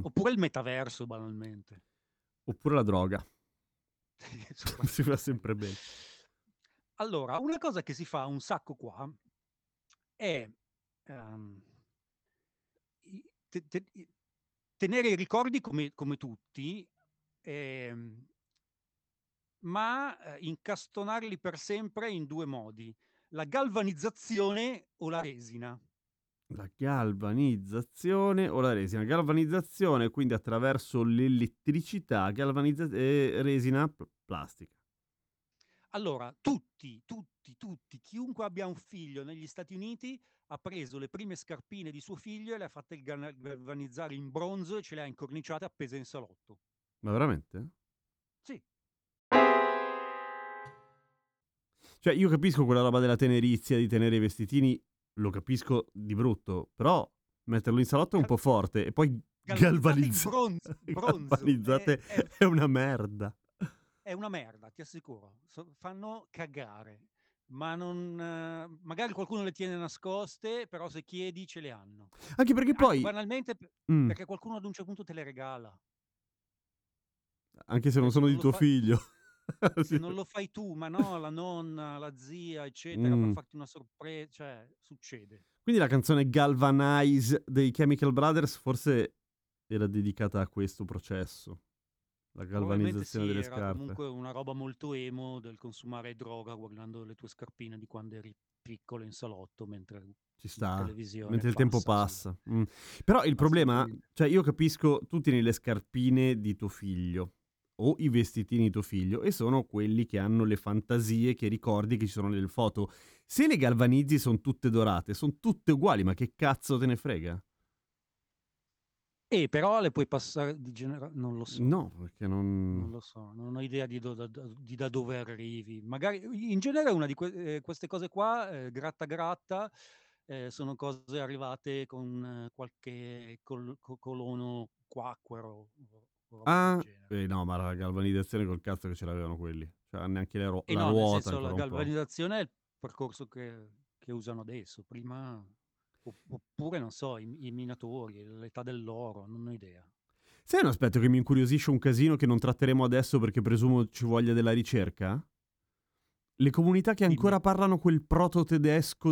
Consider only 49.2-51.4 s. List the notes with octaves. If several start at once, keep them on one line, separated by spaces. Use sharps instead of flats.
B3 C4 G4 G#4 E5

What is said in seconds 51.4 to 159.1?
Cioè, io capisco quella roba della tenerizia, di tenere i vestitini, lo capisco di brutto, però metterlo in salotto è un po' forte e poi galvanizzate galvanizza- bronzo, bronzo. galvanizzate È, è- è una merda. è una merda, ti assicuro. So- fanno cagare. Ma non, eh, magari qualcuno le tiene nascoste, però se chiedi ce le hanno. Anche perché Anche poi, banalmente p- Mm, perché qualcuno ad un certo punto te le regala. anche se non se sono di tuo fa- figlio. Se Sì. non lo fai tu, ma no, la nonna, la zia, eccetera, Mm. per farti una sorpresa, cioè, succede. Quindi la canzone Galvanize dei Chemical Brothers forse era dedicata a questo processo. La Probabilmente galvanizzazione sì, delle era scarpe. comunque una roba molto emo del consumare droga guardando le tue scarpine di quando eri piccolo in salotto mentre Ci la sta. televisione Mentre il tempo passa, passa. Mm. Però il problema, Assolutamente. cioè io capisco, tu tieni le scarpine di tuo figlio o i vestitini di tuo figlio e sono quelli che hanno le fantasie che ricordi che ci sono nelle foto. Se le galvanizzi sono tutte dorate, sono tutte uguali, ma che cazzo te ne frega? E però le puoi passare di genera- non lo so. No, perché Non non... lo so, non ho idea di, do- da, di da dove arrivi. Magari in genere una di que- eh, queste cose qua, eh, gratta gratta, eh, sono cose arrivate con eh, qualche col- co- colono quacquero. Ah, eh, no, ma la galvanizzazione col cazzo che ce l'avevano quelli. cioè neanche le ru- E la no, ruota senso la galvanizzazione è il percorso che, che usano adesso. Prima, opp- oppure non so, i, i minatori, l'età dell'oro, non ho idea. Sai un aspetto che mi incuriosisce un casino che non tratteremo adesso perché presumo ci voglia della ricerca? Le comunità che ancora parlano quel proto-tedesco